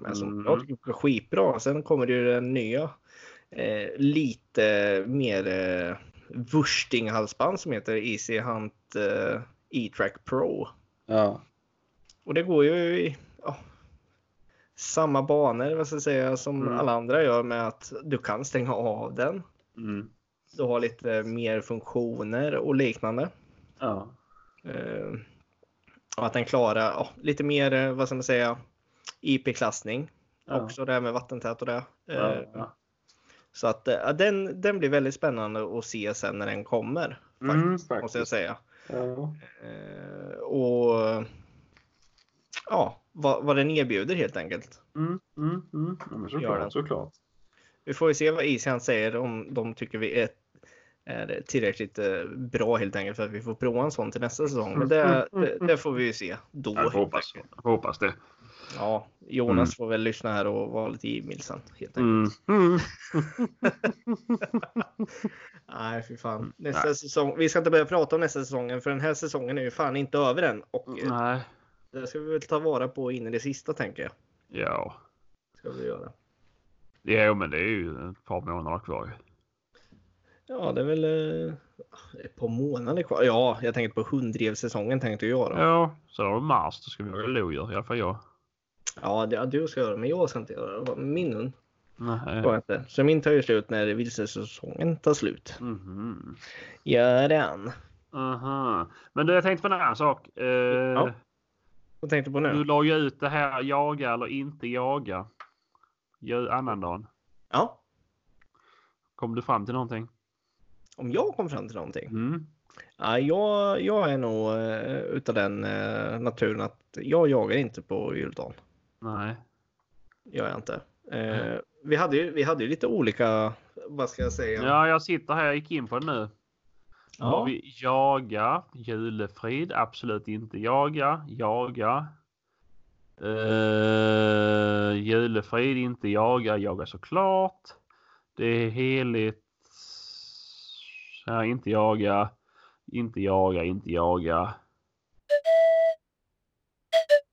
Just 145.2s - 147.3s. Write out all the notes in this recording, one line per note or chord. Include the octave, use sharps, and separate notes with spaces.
D5
E5
E5
D5